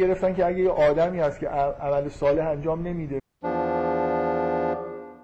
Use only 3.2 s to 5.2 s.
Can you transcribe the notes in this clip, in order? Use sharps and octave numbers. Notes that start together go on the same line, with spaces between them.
E2 F3 D4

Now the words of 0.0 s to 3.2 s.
گرفتن که اگه یه آدمی هست که عمل صالح انجام نمیده